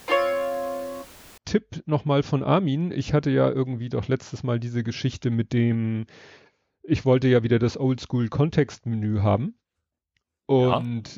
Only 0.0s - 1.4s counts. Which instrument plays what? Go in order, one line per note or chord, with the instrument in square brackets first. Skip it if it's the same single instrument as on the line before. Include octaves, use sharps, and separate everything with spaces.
[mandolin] C4 F4 A4 C#5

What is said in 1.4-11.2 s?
Tipp nochmal von Armin. Ich hatte ja irgendwie doch letztes Mal diese Geschichte mit dem, ich wollte ja wieder das Oldschool-Kontextmenü haben. Und